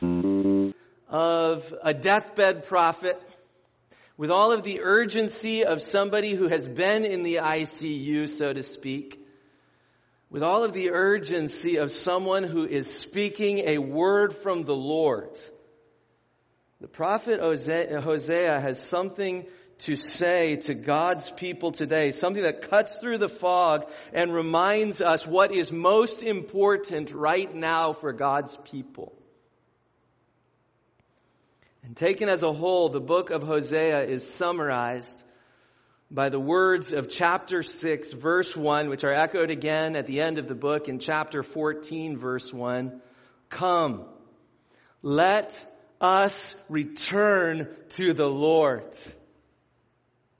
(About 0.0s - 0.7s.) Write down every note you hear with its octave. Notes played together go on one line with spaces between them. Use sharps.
F2
G2
G2